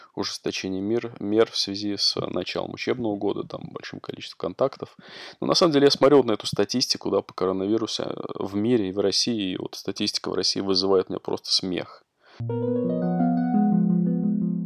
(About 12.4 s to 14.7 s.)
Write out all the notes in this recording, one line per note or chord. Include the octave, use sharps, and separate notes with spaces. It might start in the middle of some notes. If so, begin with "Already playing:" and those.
Already playing: A#2
B3 A#4
B4
B3
C#5
F3
D#5
F3 F#5
B3 F5
B3 F#5
G#3
F3
F3
B3
G#3
F3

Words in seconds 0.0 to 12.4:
ужесточение мер, мер в связи с началом учебного года, там большим количеством контактов. Но на самом деле я смотрел на эту статистику, да, по коронавирусу э, в мире и в России, и вот статистика в России вызывает меня просто смех